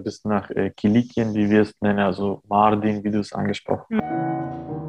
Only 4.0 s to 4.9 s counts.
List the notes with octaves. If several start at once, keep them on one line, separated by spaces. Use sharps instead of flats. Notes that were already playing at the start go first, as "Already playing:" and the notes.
Already playing: D#2 D#5 F#5
C#3 E3
E2
D#3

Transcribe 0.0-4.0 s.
bis nach äh, Kilikien, wie wir es nennen, also Mardin, wie du es angesprochen mhm.